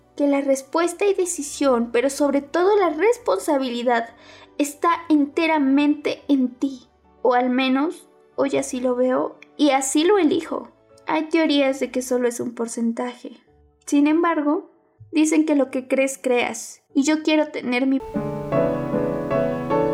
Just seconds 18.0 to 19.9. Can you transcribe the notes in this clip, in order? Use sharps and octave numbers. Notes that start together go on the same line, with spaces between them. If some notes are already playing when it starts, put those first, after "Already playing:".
Already playing: A4
D3 G#3 D4
C#3 E3 B3 D4 C#5 E5
E3 G#3 B3 D4
C#3 E3 B3 C#5 E5
E3 B3 D4 A4 C#5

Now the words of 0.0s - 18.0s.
que la respuesta y decisión, pero sobre todo la responsabilidad, está enteramente en ti. O al menos, hoy así lo veo y así lo elijo. Hay teorías de que solo es un porcentaje. Sin embargo, dicen que lo que crees creas, y yo quiero tener mi